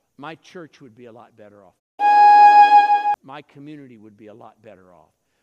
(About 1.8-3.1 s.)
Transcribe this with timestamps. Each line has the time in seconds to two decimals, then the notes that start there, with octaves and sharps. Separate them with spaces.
2.02 G#5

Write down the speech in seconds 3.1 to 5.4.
My community would be a lot better off.